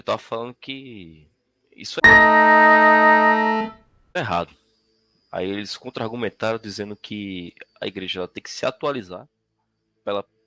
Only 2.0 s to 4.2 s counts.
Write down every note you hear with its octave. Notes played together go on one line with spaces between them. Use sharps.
A3 D#4 A#5 A#6